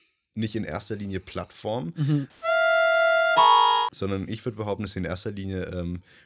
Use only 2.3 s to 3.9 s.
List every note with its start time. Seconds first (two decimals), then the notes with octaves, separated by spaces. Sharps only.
2.45 E5 F5
3.36 G#4 A#4 A5 B5 C#6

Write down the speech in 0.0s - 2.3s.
nicht in erster Linie Plattformen, Mhm.